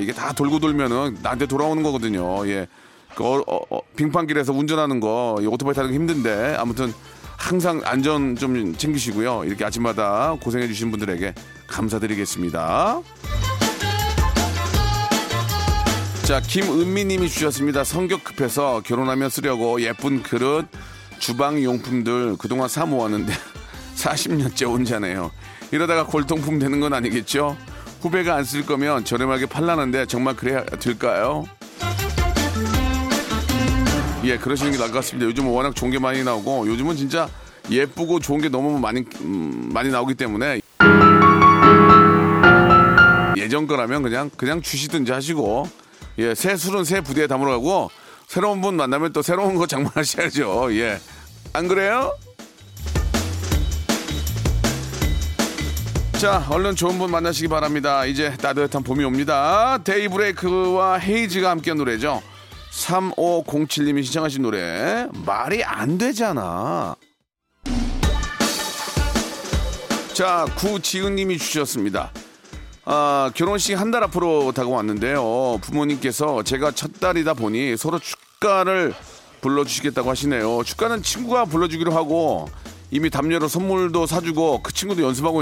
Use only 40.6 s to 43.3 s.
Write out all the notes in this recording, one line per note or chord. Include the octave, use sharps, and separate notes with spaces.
G2 E3 G#3 F6
E6
C#6
C#6
G2 E3 G#3 E6
E6
C2 A#2 F3 F6
E6
F6